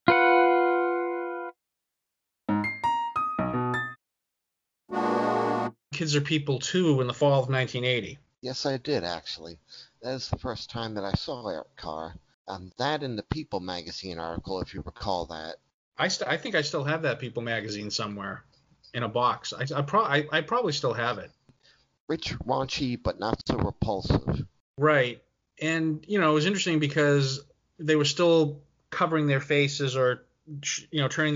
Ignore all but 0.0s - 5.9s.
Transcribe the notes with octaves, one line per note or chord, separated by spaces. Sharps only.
F4 B4 F#5
G#2
C7
A#5
D#6
B1
B2
A6
A#2 G#3 A#3 B3 D4 F#4